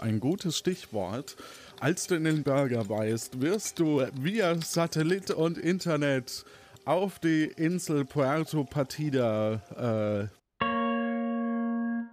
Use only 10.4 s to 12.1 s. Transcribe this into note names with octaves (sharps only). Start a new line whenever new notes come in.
A#3 C#5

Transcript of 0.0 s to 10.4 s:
ein gutes Stichwort. Als du in den Burger beißt, wirst du via Satellit und Internet auf die Insel Puerto Partida